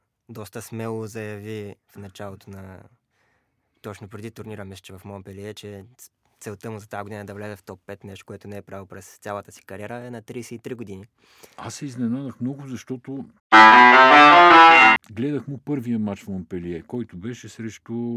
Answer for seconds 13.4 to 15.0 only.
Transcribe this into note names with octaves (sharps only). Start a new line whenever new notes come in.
A2
B2
C3
D3
F3
E3
C3
A2